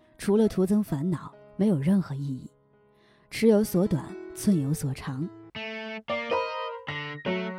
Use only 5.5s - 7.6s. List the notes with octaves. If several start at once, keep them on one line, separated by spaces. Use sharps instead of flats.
A3
A#3 D5
A#4 C5 D#5 B5
D3 A#6
F#3 A3